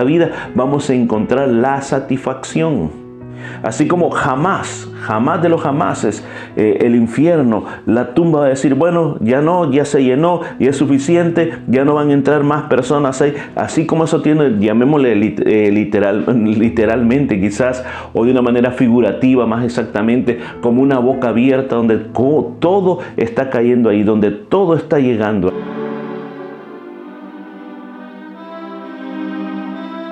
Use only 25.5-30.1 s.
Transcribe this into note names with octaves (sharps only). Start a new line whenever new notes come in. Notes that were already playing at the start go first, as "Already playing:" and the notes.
Already playing: D3 F#3 A3 C#4
G4
G3 B3 D4 F4
D#4
D4
D#4
G3 C4 E4
D#4
E4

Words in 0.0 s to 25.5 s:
vida vamos a encontrar la satisfacción. Así como jamás, jamás de los jamases, eh, el infierno, la tumba va a decir, bueno, ya no, ya se llenó, y es suficiente, ya no van a entrar más personas ahí. Así como eso tiene, llamémosle eh, literal, literalmente quizás, o de una manera figurativa más exactamente, como una boca abierta donde todo está cayendo ahí, donde todo está llegando